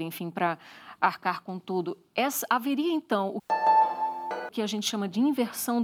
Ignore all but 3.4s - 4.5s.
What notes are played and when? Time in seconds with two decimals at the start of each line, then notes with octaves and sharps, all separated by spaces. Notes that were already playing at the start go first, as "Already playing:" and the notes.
3.50 A5
3.67 A5
3.81 F3 C4
4.31 B4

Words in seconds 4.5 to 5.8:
que a gente chama de inversão